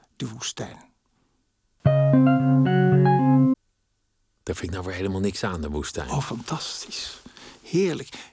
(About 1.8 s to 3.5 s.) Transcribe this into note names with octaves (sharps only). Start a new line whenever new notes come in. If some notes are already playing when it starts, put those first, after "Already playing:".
C#3 D#5
C4
F5
C#3
F#3 F#5
C#3
G#5
C4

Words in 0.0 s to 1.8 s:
De woestijn.